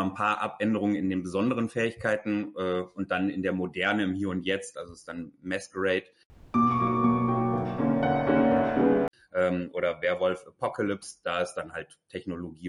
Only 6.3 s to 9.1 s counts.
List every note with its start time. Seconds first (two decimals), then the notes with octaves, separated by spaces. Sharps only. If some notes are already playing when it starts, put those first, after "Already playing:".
6.54 B2 D6
6.71 C#6
6.79 F#3 A#3
6.87 D6
7.03 B2 C#6
7.28 F#3 A#3 G5
7.53 D2
7.78 D3 A#3 C#4
8.03 D2 F#5
8.27 D3 A#3 C#4
8.52 D2
8.77 C#3 G3 B3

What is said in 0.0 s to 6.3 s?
ein paar Abänderungen in den besonderen Fähigkeiten äh, und dann in der Moderne im Hier und Jetzt, also ist dann Masquerade